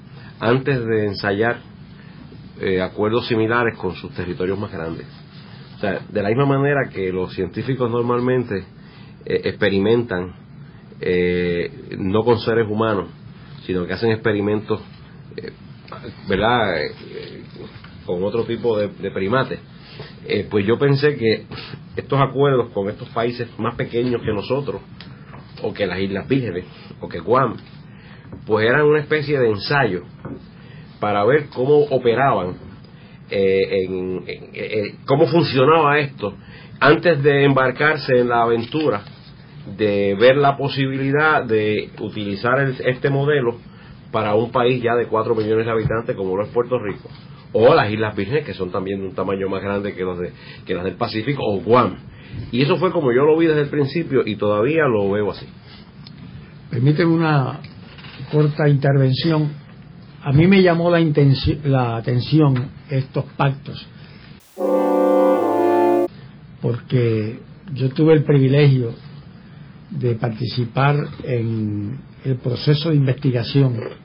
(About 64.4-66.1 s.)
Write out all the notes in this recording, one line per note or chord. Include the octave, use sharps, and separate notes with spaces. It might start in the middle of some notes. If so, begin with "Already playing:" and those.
G3 A#3 D4 F#4 B4 C5
A2 D4 F4